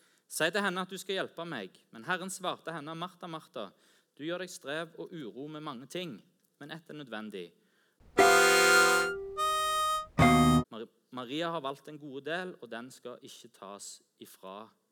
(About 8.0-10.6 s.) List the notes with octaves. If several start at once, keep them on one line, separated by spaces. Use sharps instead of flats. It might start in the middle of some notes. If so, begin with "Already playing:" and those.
F3 B3 G4 F5 F6
D#5
D#2 B2 D#5 F5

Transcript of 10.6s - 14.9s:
Maria har valgt en god del, og den skal ikke tas ifra